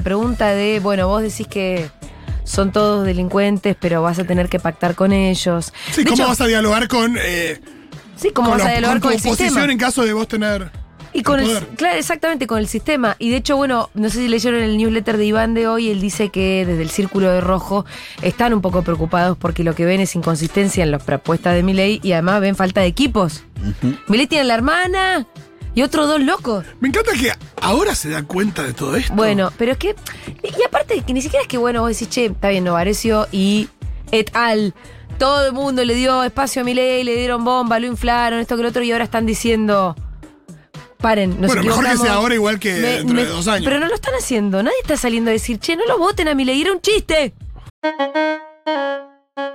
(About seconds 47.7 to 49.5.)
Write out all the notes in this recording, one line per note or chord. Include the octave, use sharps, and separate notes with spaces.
D#4
C#4
D#4
D#4
C#4
C#4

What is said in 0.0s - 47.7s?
pregunta de, bueno, vos decís que son todos delincuentes, pero vas a tener que pactar con ellos. Sí, De ¿cómo hecho, vas a dialogar con, eh, Sí, ¿cómo con, vas a la- dialogar con con, tu el sistema? oposición en caso de vos tener Y con el claro, exactamente, con el sistema. Y de hecho, bueno, no sé si leyeron el newsletter de Iván de hoy, él dice que desde el Círculo de Rojo están un poco preocupados porque lo que ven es inconsistencia en las propuestas de Milei y además ven falta de equipos. Milei tiene la hermana y otros dos locos. Me encanta que ahora se da cuenta de todo esto. Bueno, pero es que. Y aparte, que ni siquiera es que, bueno, vos decís, che, está bien, Novarecio y et al. Todo el mundo le dio espacio a Milei, le dieron bomba, lo inflaron, esto que lo otro, y ahora están diciendo. Paren, nos Bueno, mejor que equivocamos". sea ahora igual que Me- dentro me- de dos años. Pero no lo están haciendo. Nadie está saliendo a decir, che, no lo voten a Milei, era un chiste.